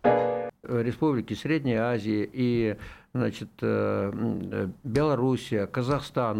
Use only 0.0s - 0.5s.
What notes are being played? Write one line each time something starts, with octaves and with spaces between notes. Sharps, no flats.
B2 A#3 D4 G#4 B4